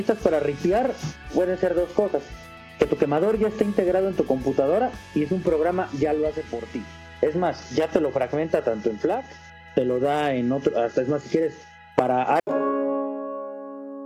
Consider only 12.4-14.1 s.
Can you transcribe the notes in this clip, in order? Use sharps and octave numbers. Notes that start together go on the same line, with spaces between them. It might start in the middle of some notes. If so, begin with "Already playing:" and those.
G#3 C#4 C#5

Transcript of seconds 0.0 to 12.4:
necesitas para ripiar pueden ser dos cosas. Que tu quemador ya esté integrado en tu computadora y es un programa, ya lo hace por ti. Es más, ya te lo fragmenta tanto en FLAC, te lo da en otro, hasta es más, si quieres para